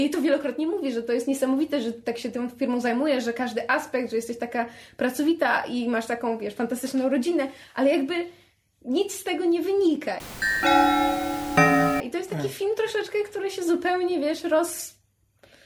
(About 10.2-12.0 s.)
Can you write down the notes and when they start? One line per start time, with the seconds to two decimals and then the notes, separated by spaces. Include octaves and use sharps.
10.42 G6 A6 A#6
10.63 D4 E4 C#5 F#5 G#5
11.57 E3 C#4 D5 A#6 D7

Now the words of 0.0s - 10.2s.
jej to wielokrotnie mówi, że to jest niesamowite, że tak się tą firmą zajmujesz, że każdy aspekt, że jesteś taka pracowita i masz taką, wiesz, fantastyczną rodzinę, ale jakby nic z tego nie wynika.